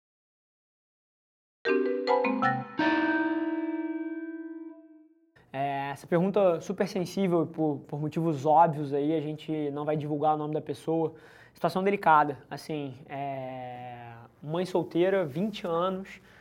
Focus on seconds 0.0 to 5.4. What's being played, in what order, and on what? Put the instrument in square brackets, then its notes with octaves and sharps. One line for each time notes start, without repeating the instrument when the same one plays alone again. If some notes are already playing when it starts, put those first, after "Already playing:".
[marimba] C4 D4 F#4 G4 A#4
B4
B4 C5 F#5 G#5 A5 B5
G#3 A#3 C4
C3 F#5 G5 F#6 A6 A#6
[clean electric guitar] D#4 E4 D5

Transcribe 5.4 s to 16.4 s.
É, essa pergunta super sensível por, por motivos óbvios aí, a gente não vai divulgar o nome da pessoa. Situação delicada, assim, é, mãe solteira, 20 anos,